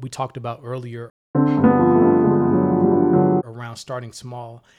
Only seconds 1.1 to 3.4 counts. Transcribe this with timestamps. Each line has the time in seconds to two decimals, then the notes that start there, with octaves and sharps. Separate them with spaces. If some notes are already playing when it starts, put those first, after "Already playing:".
1.35 D3 C4
1.57 G2
1.64 B3
1.79 F3
1.94 A3
2.02 G2
2.24 D3 G#3
2.46 G2
2.53 F#3
2.69 F3
2.83 G3
2.92 G2
3.13 D3 F#3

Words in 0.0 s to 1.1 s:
we talked about earlier